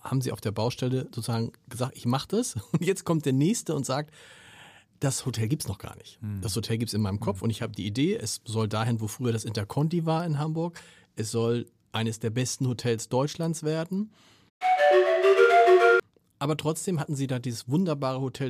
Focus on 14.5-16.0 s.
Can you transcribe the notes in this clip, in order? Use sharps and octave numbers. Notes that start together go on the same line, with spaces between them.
F#5
D5
F#4
E5
G4
A#4
F5
F#4
A#4